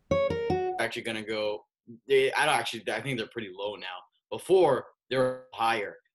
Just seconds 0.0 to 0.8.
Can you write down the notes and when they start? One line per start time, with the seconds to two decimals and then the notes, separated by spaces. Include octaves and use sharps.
0.11 C#5
0.30 A#4
0.50 F#4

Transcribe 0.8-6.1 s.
actually gonna go. They, I don't actually. I think they're pretty low now. Before they were higher.